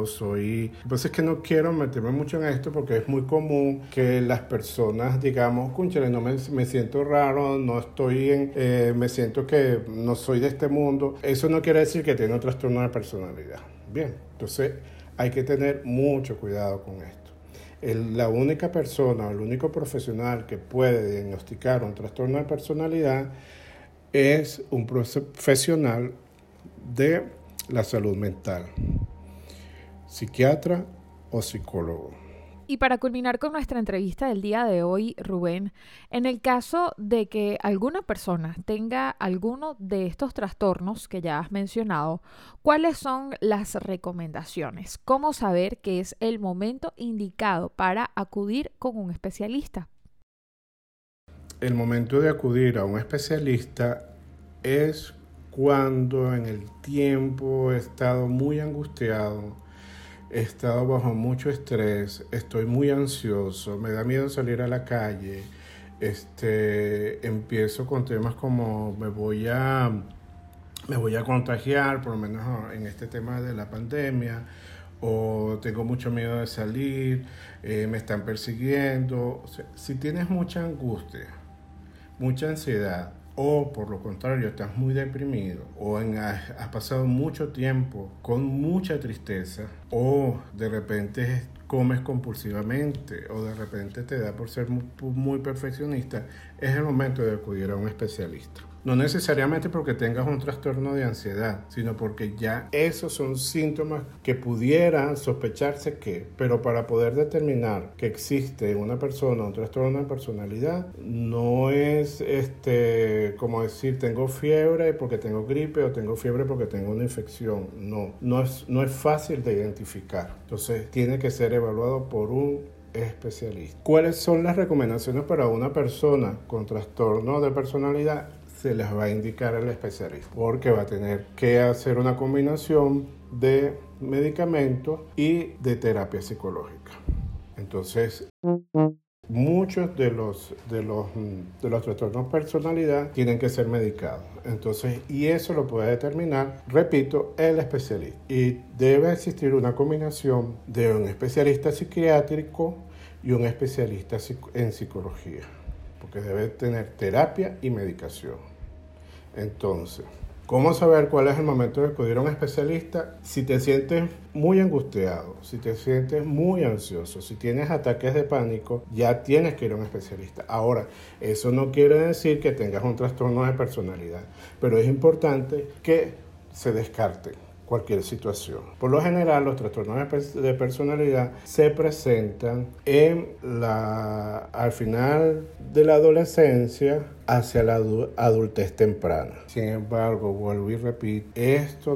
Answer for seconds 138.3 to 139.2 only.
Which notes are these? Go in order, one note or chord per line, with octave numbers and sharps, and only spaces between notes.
F3
D#3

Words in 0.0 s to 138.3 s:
soy... Pues es que no quiero meterme mucho en esto porque es muy común que las personas digamos, cúnchale, no me, me siento raro, no estoy en... Eh, me siento que no soy de este mundo eso no quiere decir que tiene un trastorno de personalidad. Bien, entonces hay que tener mucho cuidado con esto. la única persona el único profesional que puede diagnosticar un trastorno de personalidad es un profesional de la salud mental, psiquiatra o psicólogo. Y para culminar con nuestra entrevista del día de hoy, Rubén, en el caso de que alguna persona tenga alguno de estos trastornos que ya has mencionado, ¿cuáles son las recomendaciones? ¿Cómo saber que es el momento indicado para acudir con un especialista? El momento de acudir a un especialista es cuando en el tiempo he estado muy angustiado, he estado bajo mucho estrés, estoy muy ansioso, me da miedo salir a la calle, este, empiezo con temas como me voy a, me voy a contagiar, por lo menos en este tema de la pandemia, o tengo mucho miedo de salir, eh, me están persiguiendo. si tienes mucha angustia, mucha ansiedad, o por lo contrario estás muy deprimido o has, pasado mucho tiempo con mucha tristeza o de repente comes compulsivamente o de repente te da por ser muy perfeccionista, es el momento de acudir a un especialista. No necesariamente porque tengas un trastorno de ansiedad, sino porque ya esos son síntomas que pudieran sospecharse que, pero para poder determinar que existe en una persona un trastorno de personalidad, no es este como decir tengo fiebre porque tengo gripe o tengo fiebre porque tengo una infección. No, no es, no es fácil de identificar. Entonces tiene que ser evaluado por un especialista. ¿Cuáles son las recomendaciones para una persona con trastorno de personalidad? Se les va a indicar al especialista porque va a tener que hacer una combinación de medicamentos y de terapia psicológica. Entonces,